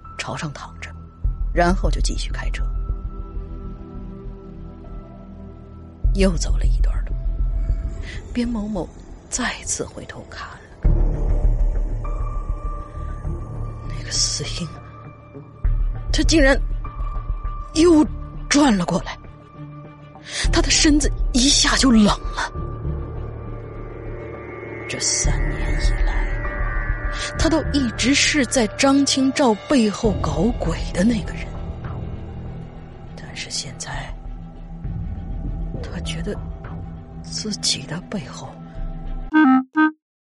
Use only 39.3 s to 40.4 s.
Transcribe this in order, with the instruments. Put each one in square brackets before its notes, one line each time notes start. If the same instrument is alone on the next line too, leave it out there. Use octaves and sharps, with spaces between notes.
[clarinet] D#4
C4
D#4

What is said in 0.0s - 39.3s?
朝上躺着，然后就继续开车。又走了一段路，边某某再次回头看了，那个死婴，他竟然又转了过来。他的身子一下就冷了。这三年以来，他都一直是在张清照背后搞鬼的那个人。但是现在，他觉得自己的背后